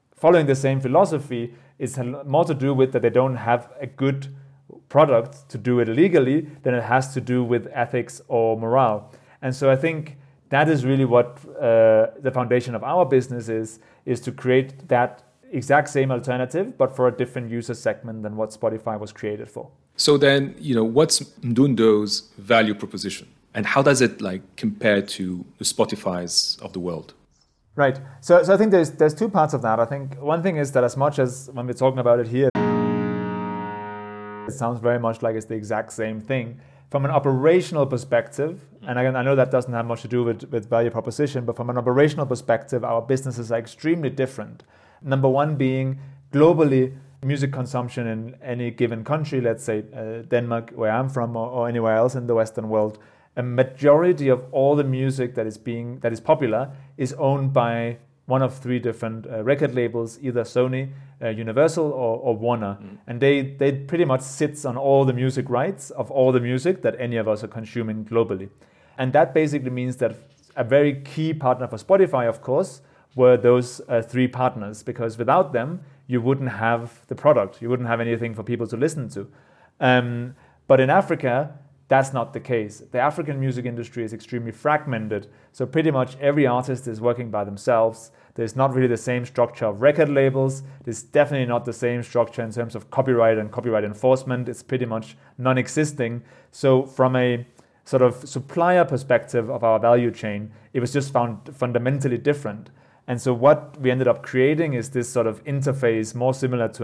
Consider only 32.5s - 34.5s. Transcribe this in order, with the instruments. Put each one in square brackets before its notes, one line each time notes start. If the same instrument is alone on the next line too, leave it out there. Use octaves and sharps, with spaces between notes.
[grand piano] G#2 G#3 [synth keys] B2 F#3 A#3 D4